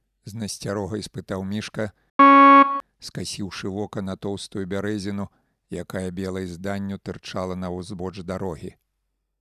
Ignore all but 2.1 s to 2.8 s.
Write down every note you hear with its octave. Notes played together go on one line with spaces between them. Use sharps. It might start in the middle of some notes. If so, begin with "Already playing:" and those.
C#4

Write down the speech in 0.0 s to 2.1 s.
з насцярогай спытаў мішка,